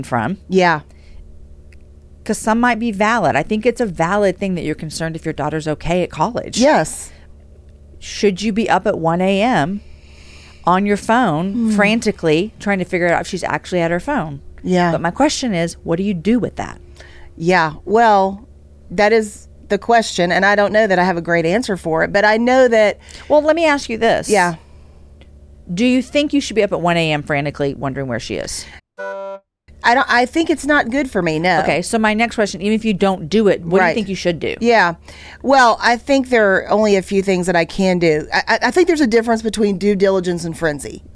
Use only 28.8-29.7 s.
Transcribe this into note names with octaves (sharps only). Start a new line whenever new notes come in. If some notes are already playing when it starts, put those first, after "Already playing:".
G3 B4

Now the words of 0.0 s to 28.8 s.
from? yeah Because some might be valid. I think it's a valid thing that you're concerned if your daughter's okay at college. yes Should you be up at 1 a.m. on your phone Hmm. frantically trying to figure out if she's actually at her phone? Yeah. But my question is, what do you do with that? Yeah, well, that is the question, and I don't know that I have a great answer for it, but I know that, Well, let me ask you this. yeah, Do you think you should be up at 1 a.m. frantically wondering where she is?